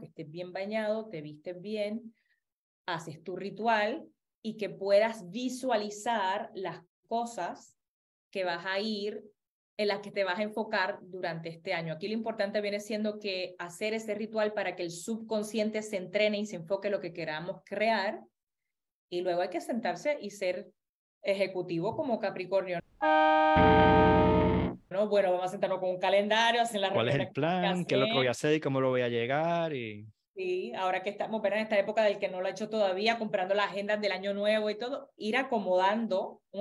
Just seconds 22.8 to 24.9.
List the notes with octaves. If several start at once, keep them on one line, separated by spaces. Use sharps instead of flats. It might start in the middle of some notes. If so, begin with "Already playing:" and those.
D#4 G5
B1 F2 A4